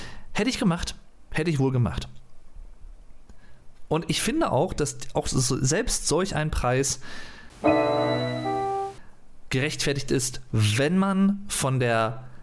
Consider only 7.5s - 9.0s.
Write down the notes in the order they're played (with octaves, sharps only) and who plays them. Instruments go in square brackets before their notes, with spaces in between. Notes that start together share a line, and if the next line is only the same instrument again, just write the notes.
[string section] B2 B6 [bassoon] D3 [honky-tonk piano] D#4 E5 D#7
[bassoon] G4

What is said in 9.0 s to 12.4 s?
gerechtfertigt ist, wenn man von der,